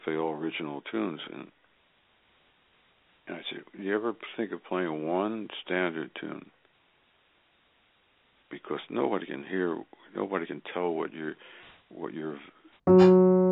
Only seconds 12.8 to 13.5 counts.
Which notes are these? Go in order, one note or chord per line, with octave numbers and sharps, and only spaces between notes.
F#3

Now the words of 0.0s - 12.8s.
play all original tunes and and I say, Do you ever think of playing one standard tune? Because nobody can hear nobody can tell what your what your